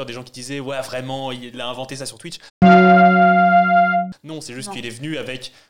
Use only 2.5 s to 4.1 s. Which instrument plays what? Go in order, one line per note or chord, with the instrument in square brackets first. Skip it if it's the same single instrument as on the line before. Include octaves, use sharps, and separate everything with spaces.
[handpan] F#3 [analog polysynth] F5